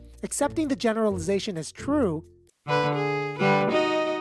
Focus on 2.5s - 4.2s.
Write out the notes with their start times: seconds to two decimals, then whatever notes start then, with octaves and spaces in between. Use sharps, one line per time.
2.66 D3 B4
2.95 G#4
3.39 D3 G3 B4
3.71 D#4 F#4 D#5